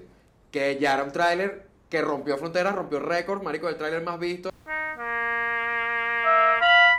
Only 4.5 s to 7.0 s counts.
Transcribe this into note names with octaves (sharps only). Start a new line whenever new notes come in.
D#4
A#3
E5
F5 B5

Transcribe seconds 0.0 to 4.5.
Que ya era un tráiler que rompió fronteras, rompió récords, Marico, el tráiler más visto